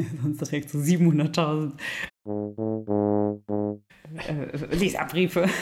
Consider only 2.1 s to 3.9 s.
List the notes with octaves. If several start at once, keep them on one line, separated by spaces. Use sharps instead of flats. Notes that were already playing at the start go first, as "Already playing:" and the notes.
G#2
A2
G#2
G#2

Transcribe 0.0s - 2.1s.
sonst direkt so 700.000